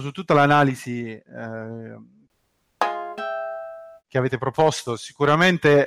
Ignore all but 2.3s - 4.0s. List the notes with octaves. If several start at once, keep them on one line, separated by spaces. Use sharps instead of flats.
G#3 F4 G#5
E5 G5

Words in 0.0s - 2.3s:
su tutta l'analisi uh,